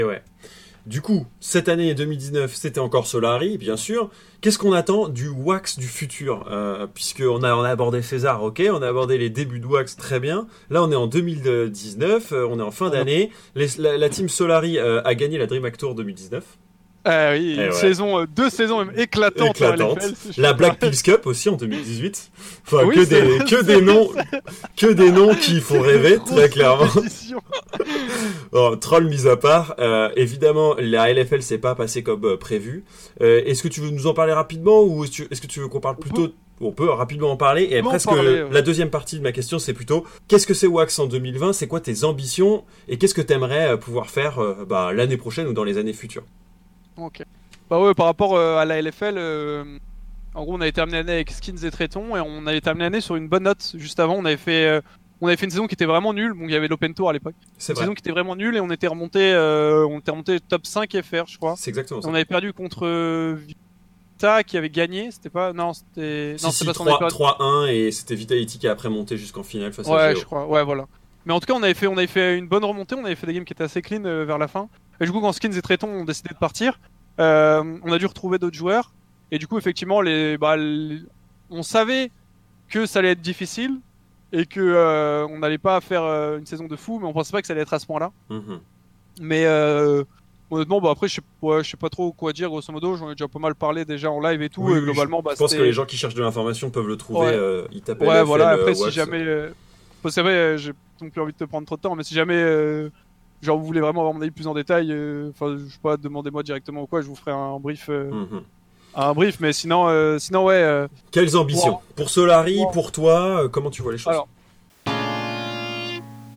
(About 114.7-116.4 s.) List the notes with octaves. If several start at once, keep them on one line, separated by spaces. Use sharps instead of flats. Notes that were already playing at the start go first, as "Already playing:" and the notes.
A#2 C#3 G#3 A3 C#4 D4 F4